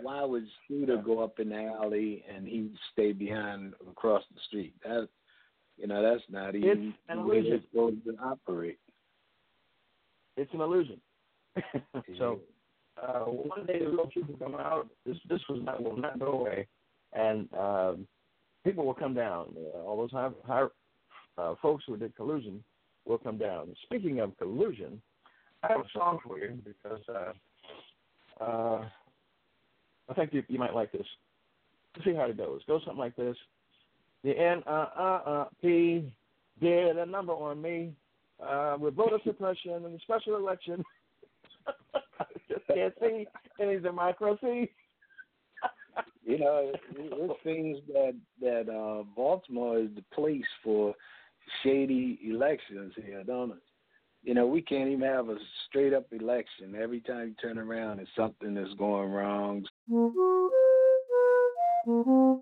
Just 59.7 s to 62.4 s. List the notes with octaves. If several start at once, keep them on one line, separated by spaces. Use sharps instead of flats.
A#3
F#4
C5
B4
F5
A#3
C4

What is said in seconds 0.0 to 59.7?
why would Scooter go up in the alley and he stay behind across the street? That you know, that's not even an the way illusion. supposed to operate. It's an illusion. so uh, one day the real truth will come out. This this was not will not go away, and um, people will come down. Uh, all those high, high uh, folks who did collusion will come down. Speaking of collusion, I have a song for you because uh, uh, I think you, you might like this. Let's see how it goes. Go something like this. The N uh uh uh P did a number on me uh, with voter suppression and the special election. I just can't see any democracy. You know, it, it seems that that uh, Baltimore is the place for shady elections here, don't it? You know, we can't even have a straight up election. Every time you turn around, there's something that's going wrong.